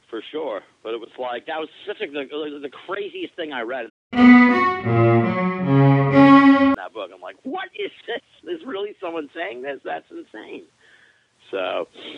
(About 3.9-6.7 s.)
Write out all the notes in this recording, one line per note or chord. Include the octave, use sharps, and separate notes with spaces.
B3
F#4
A#2
F#3
C#3
C#4